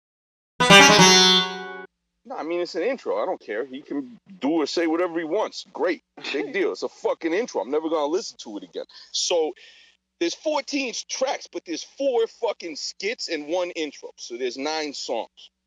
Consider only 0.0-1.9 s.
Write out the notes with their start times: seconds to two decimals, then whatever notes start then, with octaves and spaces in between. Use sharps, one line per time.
0.60 B3
0.70 G3
0.79 C#4
0.89 G#3
0.99 F#3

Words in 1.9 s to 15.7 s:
No, I mean it's an intro. I don't care. He can do or say whatever he wants. Great, big deal. It's a fucking intro. I'm never gonna listen to it again. So, there's 14 tracks, but there's four fucking skits and one intro. So there's nine songs,